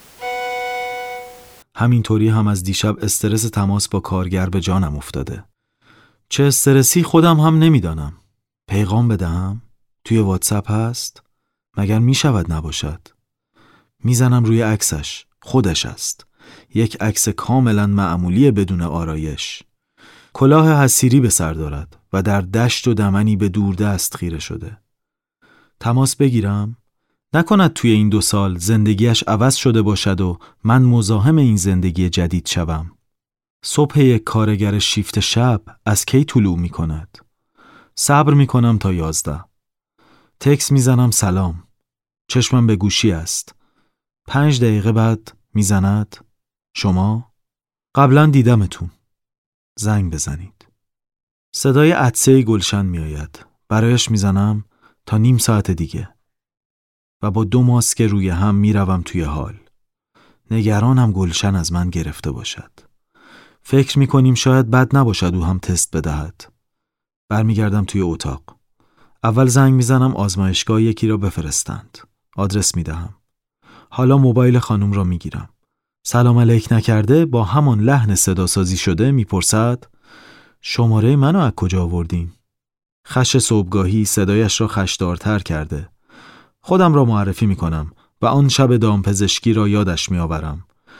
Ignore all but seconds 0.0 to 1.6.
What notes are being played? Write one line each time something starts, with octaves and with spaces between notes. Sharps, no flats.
B4 F#5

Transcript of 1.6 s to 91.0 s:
همینطوری هم از دیشب استرس تماس با کارگر به جانم افتاده. چه استرسی خودم هم نمی‌دانم. پیغام بدهم؟ توی واتساپ هست؟ مگر می شود نباشد؟ می‌زنم روی عکسش. خودش است. یک عکس کاملا معمولی بدون آرایش. کلاه حسیری به سر دارد و در دشت و دمنی به دور دست خیره شده. تماس بگیرم؟ نکند توی این دو سال زندگیش عوض شده باشد و من مزاحم این زندگی جدید شوم. صبح یک کارگر شیفت شب از کی طلوع می کند؟ صبر می کنم تا یازده. تکس می‌زنم سلام. چشمم به گوشی است. پنج دقیقه بعد می‌زند شما؟ قبلا دیدمتون. زنگ بزنید. صدای عدسه گلشن میآید. برایش می‌زنم تا نیم ساعت دیگه. با دو ماسک روی هم می‌روم توی حال. نگرانم گلشن از من گرفته باشد. فکر می کنیم شاید بد نباشد او هم تست بدهد. برمیگردم توی اتاق. اول زنگ می‌زنم آزمایشگاه یکی را بفرستند. آدرس می دهم. حالا موبایل خانم را می گیرم. سلام علیک نکرده با همان لحن صدا سازی شده می‌پرسد شماره منو از کجا آوردین؟ خش صبحگاهی صدایش را خشدارتر کرده. خودم را معرفی می کنم و آن شب دامپزشکی را یادش می آورم.